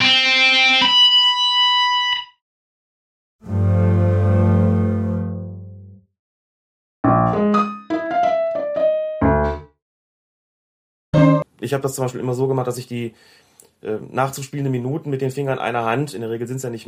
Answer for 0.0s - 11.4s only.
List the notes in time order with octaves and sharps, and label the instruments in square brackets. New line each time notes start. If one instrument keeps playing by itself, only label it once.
[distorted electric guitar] C4
B5
[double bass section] G2 F3 A3
[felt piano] A#1
G#3
D#6
E4
F5
E5
D5
D#5
D2
[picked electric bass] D#3 C#4 [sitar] D4 G4 C5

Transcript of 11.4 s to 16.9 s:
Ich habe das zum Beispiel immer so gemacht, dass ich die äh, nachzuspielende Minuten mit den Fingern einer Hand, in der Regel sind es ja nicht